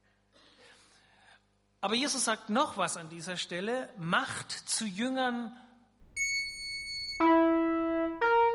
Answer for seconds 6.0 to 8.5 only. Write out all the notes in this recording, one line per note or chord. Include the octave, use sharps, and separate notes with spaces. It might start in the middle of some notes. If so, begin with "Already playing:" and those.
C#7
E4
A#4